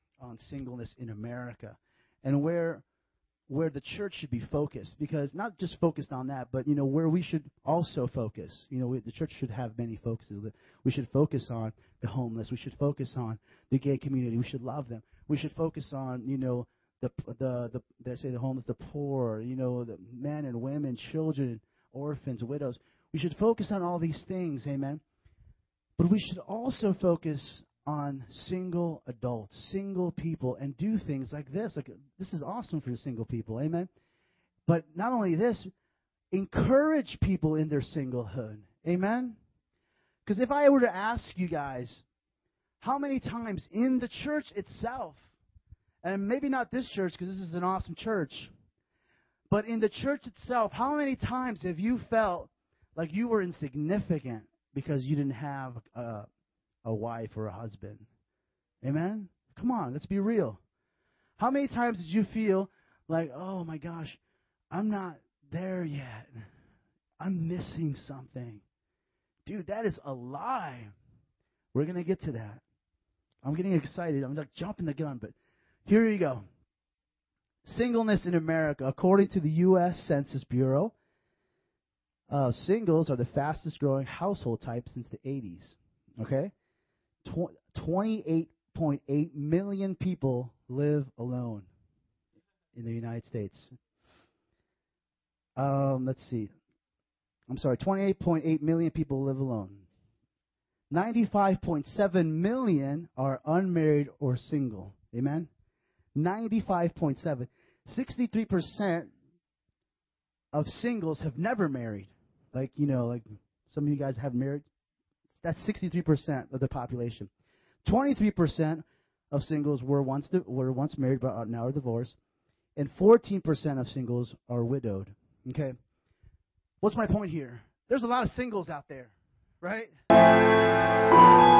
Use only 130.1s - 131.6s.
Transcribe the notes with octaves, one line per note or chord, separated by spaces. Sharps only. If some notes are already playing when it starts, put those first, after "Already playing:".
Already playing: A2 F3 A3 C4 E5 G#5
A2 F3 B3 B5
A5
G#5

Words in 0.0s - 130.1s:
on singleness in America and where where the church should be focused because not just focused on that but you know where we should also focus. You know we, the church should have many focuses we should focus on the homeless. We should focus on the gay community. We should love them. We should focus on you know the the the they say the homeless the poor you know the men and women children orphans widows. We should focus on all these things amen. But we should also focus on single adults, single people, and do things like this. Like this is awesome for single people, amen. But not only this, encourage people in their singlehood, amen. Because if I were to ask you guys, how many times in the church itself, and maybe not this church because this is an awesome church, but in the church itself, how many times have you felt like you were insignificant because you didn't have a, a wife or a husband. Amen? Come on, let's be real. How many times did you feel like, oh my gosh, I'm not there yet? I'm missing something. Dude, that is a lie. We're going to get to that. I'm getting excited. I'm like jumping the gun, but here you go. Singleness in America, according to the U.S. Census Bureau, uh, singles are the fastest growing household type since the 80s. Okay? 28.8 million people live alone in the United States. Um, let's see. I'm sorry, 28.8 million people live alone. 95.7 million are unmarried or single. Amen? 95.7. 63% of singles have never married. Like, you know, like some of you guys have married. That's 63% of the population. 23% of singles were once were once married but now are divorced, and 14% of singles are widowed. Okay, what's my point here? There's a lot of singles out there, right?